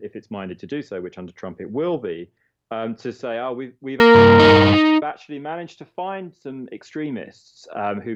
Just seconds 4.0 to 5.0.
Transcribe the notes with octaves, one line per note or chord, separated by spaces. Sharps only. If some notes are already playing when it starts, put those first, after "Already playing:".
Already playing: A#3 A#4
G2
D#4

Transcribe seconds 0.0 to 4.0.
if it's minded to do so, which under Trump it will be, um, to say, oh, we've we've